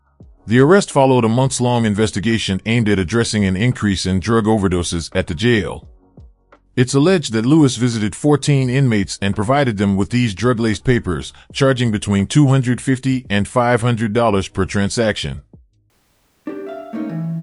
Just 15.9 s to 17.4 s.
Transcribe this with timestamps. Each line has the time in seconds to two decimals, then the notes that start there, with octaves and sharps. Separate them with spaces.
16.47 D4 G4
16.67 E5 F5
16.93 A3 A#3 C#4 D#4
17.09 E3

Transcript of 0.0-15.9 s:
The arrest followed a months-long investigation aimed at addressing an increase in drug overdoses at the jail. It's alleged that Lewis visited 14 inmates and provided them with these drug-laced papers, charging between 250 and $500 per transaction.